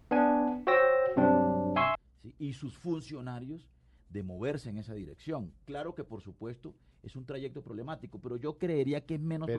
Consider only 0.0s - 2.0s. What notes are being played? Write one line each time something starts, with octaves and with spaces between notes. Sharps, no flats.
B3 D4 G#5
F#4 C5 C#5 G5 E6 A#6
G2 C3 F#3 C4 D4
E5 G#5 C6 C#6 E6